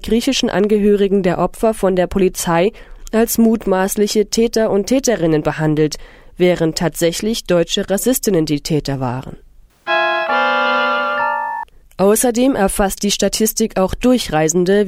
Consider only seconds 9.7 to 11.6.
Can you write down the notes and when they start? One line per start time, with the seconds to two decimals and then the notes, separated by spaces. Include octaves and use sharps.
9.88 F4 E5 G#5
10.29 B3 C5 D5 G#5 C#6 F6 A6
11.18 A5 A#5 A6